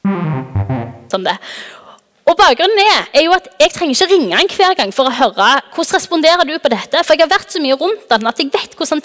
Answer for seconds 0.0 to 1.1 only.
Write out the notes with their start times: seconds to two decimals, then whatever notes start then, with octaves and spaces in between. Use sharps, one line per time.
0.05 G3
0.15 F3
0.24 D#3
0.33 C3
0.55 G2
0.69 C3
0.77 A#2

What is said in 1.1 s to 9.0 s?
som det. Og Bakgrunnen er, er jo at jeg trenger ikke ringe han hver gang for å høre hvordan responderer du på dette. For jeg har vært så mye rundt han at jeg vet hvordan han